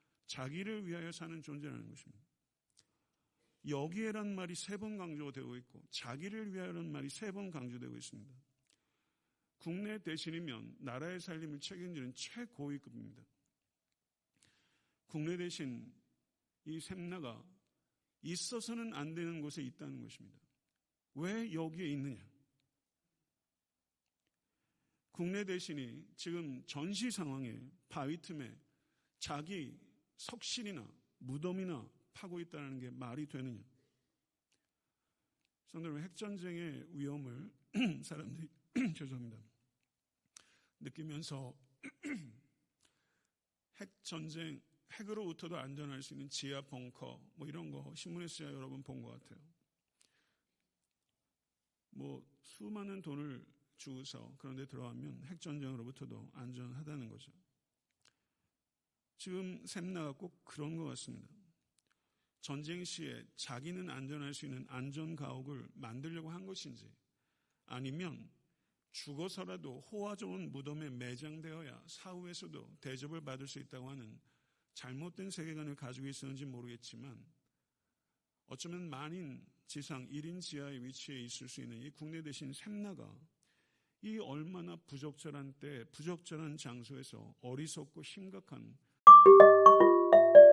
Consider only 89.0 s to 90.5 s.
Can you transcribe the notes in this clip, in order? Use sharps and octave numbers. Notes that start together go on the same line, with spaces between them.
D6
G4
D#5
C#6
F4
E5
D5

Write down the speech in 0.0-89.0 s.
자기를 위하여 사는 존재라는 것입니다. 여기에란 말이 세 번 강조되고 있고 자기를 위하여라는 말이 세 번 강조되고 있습니다. 국내 대신이면 나라의 살림을 책임지는 최고위급입니다. 국내 대신 이 샘나가 있어서는 안 되는 곳에 있다는 것입니다. 왜 여기에 있느냐? 국내 대신이 지금 전시 상황에 바위 틈에 자기 석실이나 무덤이나 파고 있다는 게 말이 되느냐? 성도는 핵전쟁의 위험을 사람들이 죄송합니다. 느끼면서 핵전쟁, 핵으로부터도 안전할 수 있는 지하 벙커, 뭐 이런 거 신문에서 여러분 본것 같아요. 뭐 수많은 돈을 주어서 그런데 들어가면 핵전쟁으로부터도 안전하다는 거죠. 지금 샘나가 꼭 그런 것 같습니다. 전쟁 시에 자기는 안전할 수 있는 안전 가옥을 만들려고 한 것인지 아니면 죽어서라도 호화 좋은 무덤에 매장되어야 사후에서도 대접을 받을 수 있다고 하는 잘못된 세계관을 가지고 있었는지 모르겠지만 어쩌면 만인 지상 1인 지하의 위치에 있을 수 있는 이 국내 대신 샘나가 이 얼마나 부적절한 때, 부적절한 장소에서 어리석고 심각한